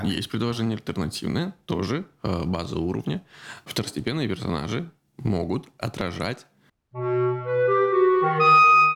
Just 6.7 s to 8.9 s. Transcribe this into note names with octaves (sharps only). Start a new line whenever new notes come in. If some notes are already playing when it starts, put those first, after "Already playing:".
B2
B4
G4
F#4
D#3
D#6